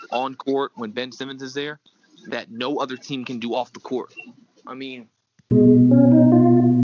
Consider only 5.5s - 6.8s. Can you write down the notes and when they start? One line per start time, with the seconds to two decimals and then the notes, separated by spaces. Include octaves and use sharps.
5.51 B2 G#3
5.91 C#4
6.12 D#4
6.32 F4